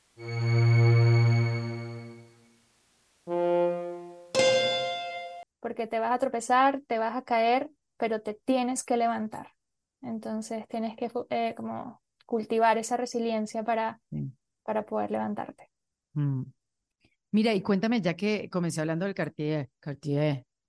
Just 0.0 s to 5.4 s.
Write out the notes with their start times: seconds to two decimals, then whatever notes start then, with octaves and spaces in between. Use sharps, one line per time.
0.16 A#2 C#7
3.28 F3
4.35 C5 F5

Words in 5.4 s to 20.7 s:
porque te vas a tropezar, te vas a caer, pero te tienes que levantar. Entonces tienes que eh, como cultivar esa resiliencia para, para poder levantarte. Mm. Mira, y cuéntame, ya que comencé hablando del Cartier, Cartier,